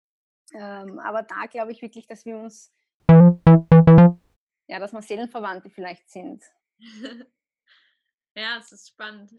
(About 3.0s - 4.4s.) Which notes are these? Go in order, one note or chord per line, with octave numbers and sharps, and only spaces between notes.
E3
F3
E3
E3
E3
F3